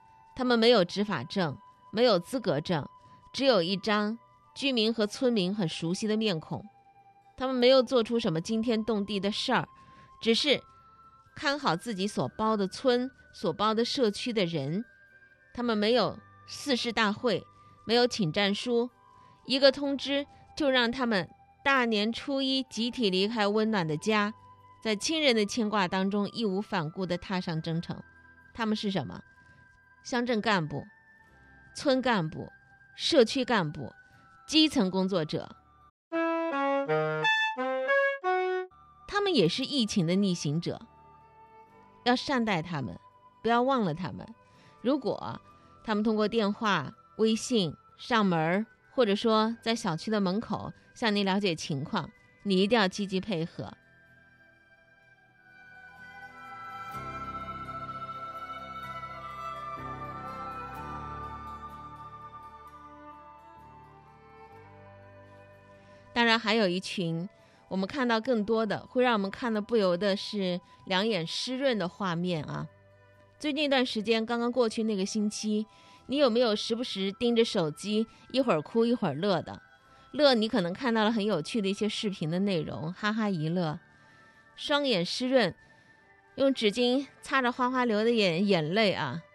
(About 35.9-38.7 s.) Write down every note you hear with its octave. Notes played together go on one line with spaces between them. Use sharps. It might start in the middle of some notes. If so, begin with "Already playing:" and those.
E4
C#4
D#3
A5
C4
C#5
F#4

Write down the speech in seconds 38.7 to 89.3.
他们也是疫情的逆行者。要善待他们，不要忘了他们。如果他们通过电话、微信上门，或者说在小区的门口向您了解情况，你一定要积极配合。然还有一群，我们看到更多的会让我们看的不由得是两眼湿润的画面啊。最近一段时间，刚刚过去那个星期，你有没有时不时盯着手机，一会儿哭一会儿乐的？乐，你可能看到了很有趣的一些视频的内容，哈哈一乐，双眼湿润，用纸巾擦着哗哗流的眼眼泪啊。